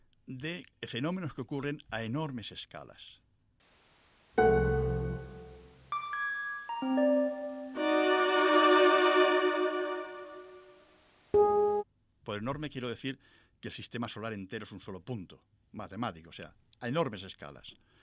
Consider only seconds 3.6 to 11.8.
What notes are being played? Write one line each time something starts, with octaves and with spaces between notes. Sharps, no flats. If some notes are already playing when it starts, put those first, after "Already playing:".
C2 F3 G#3 A3 F#5
D6
G#6
A#5
C4
D5
D#4 F#4 D5
G#4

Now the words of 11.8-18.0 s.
Por enorme quiero decir que el sistema solar entero es un solo punto matemático, o sea, a enormes escalas.